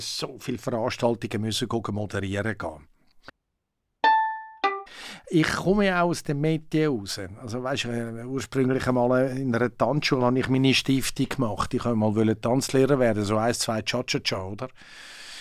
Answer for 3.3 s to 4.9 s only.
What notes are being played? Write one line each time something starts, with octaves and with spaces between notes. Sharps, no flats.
A5
G4